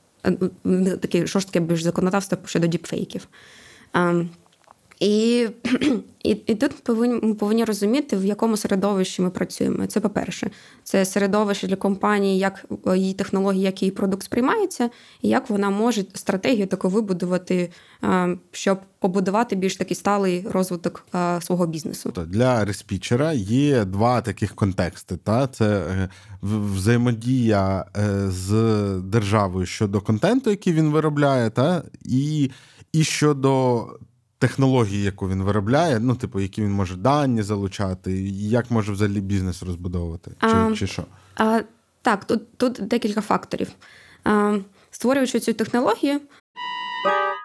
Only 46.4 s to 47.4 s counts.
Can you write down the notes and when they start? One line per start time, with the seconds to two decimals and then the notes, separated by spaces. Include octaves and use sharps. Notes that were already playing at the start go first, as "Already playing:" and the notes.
46.57 A#5 B5
47.05 G4 G#4 D5 D#6 G#6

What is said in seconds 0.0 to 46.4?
таке жорстке більш законодавство щодо діпфейків. І і, і тут повинні, ми повинні розуміти, в якому середовищі ми працюємо. Це по-перше, це середовище для компанії, як її технології, як її продукт сприймається, і як вона може стратегію таку вибудувати, щоб побудувати більш такий сталий розвиток свого бізнесу. Для респічера є два таких контексти: Та це е, взаємодія е, з державою щодо контенту, який він виробляє, та і, і щодо технології, яку він виробляє, ну, типу, які він може дані залучати, і як може взагалі бізнес розбудовувати? Чи а, чи що? А, Так, тут тут декілька факторів. А, Створюючи цю технологію,